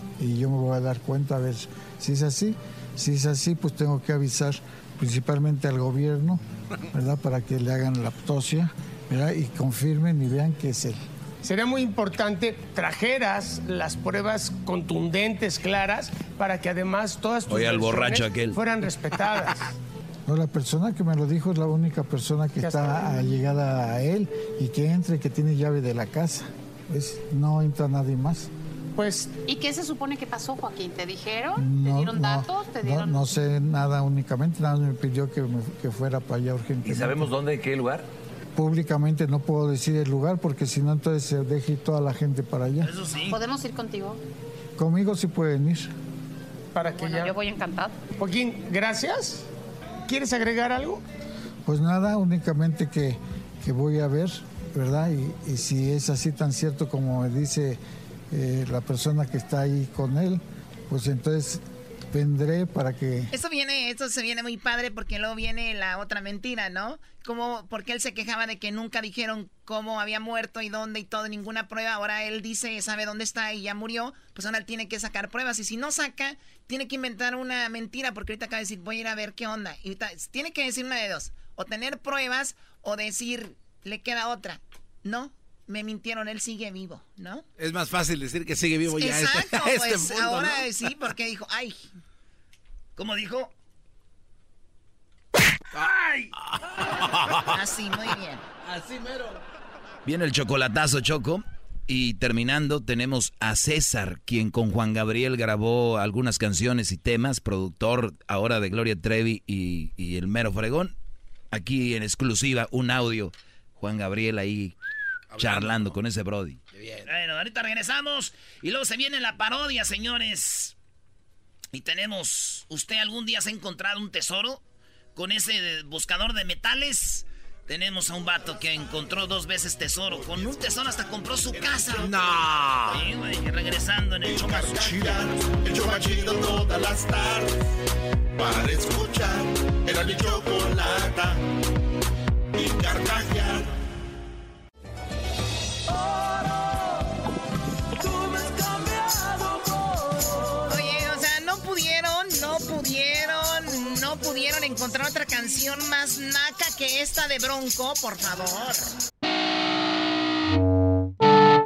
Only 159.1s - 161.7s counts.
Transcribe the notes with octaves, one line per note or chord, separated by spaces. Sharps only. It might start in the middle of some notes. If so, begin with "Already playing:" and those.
D#4 F#4
F#2
B1 D3 G3 A4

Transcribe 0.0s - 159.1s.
y yo me voy a dar cuenta a ver si es así. Si es así, pues tengo que avisar principalmente al gobierno, ¿verdad? Para que le hagan la autopsia, ¿verdad? Y confirmen y vean que es él. Sería muy importante trajeras las pruebas contundentes, claras, para que además todas tus al borracho aquel. fueran respetadas. No, la persona que me lo dijo es la única persona que está, llegada a él y que entra y que tiene llave de la casa. no entra nadie más. Pues, ¿Y qué se supone que pasó, Joaquín? ¿Te dijeron? ¿Te dieron datos? ¿Te dieron... No, sé nada únicamente, nada me pidió que, que fuera para allá urgentemente. ¿Y sabemos dónde, qué lugar? Públicamente no puedo decir el lugar porque si no entonces se deje toda la gente para allá. Eso sí. ¿Podemos ir contigo? Conmigo sí pueden ir. Para que ya... Yo voy encantado. Joaquín, gracias. ¿Quieres agregar algo? Pues nada, únicamente que, voy a ver, ¿verdad? Y, si es así tan cierto como me dice eh, la persona que está ahí con él, pues entonces vendré para que... Eso viene, eso se viene muy padre porque luego viene la otra mentira, ¿no? Como porque él se quejaba de que nunca dijeron cómo había muerto y dónde y todo, ninguna prueba. Ahora él dice, sabe dónde está y ya murió. Pues ahora él tiene que sacar pruebas. Y si no saca, tiene que inventar una mentira porque ahorita acaba de decir, voy a ir a ver qué onda. Y tiene que decir una de dos. O tener pruebas o decir, le queda otra. No, me mintieron, él sigue vivo, ¿no? Es más fácil decir que sigue vivo ya. Este- Exacto, este, pues ahora sí, porque dijo, ay. ¿Cómo dijo? ¡Ay! Así, muy bien. Así mero. Viene el chocolatazo, Choco. Y terminando, tenemos a César, quien con Juan Gabriel grabó algunas canciones y temas, productor ahora de Gloria Trevi y, y el mero fregón. Aquí en exclusiva, un audio. Juan Gabriel ahí charlando con ese Brody. Bueno, ahorita regresamos y luego se viene la parodia, señores. Y tenemos, ¿usted algún día se ha encontrado un tesoro con ese buscador de metales? Tenemos a un vato que encontró dos veces tesoro. Con un tesoro hasta compró su casa. No. Sí, güey, regresando en el show más chido. El show más chido todas las tardes. Para escuchar era mi chocolata y. encontrar otra canción más naca que esta de Bronco, por favor.